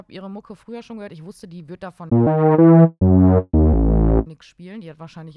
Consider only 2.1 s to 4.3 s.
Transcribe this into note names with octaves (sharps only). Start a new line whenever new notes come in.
A#2
D#3
E3
F#2
D#2
A1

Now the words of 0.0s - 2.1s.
habe ihre Mucke früher schon gehört. Ich wusste, die wird davon